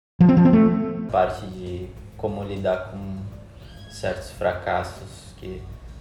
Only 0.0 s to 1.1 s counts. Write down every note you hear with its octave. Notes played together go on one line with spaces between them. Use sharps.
F3
C4
F3
C4
A3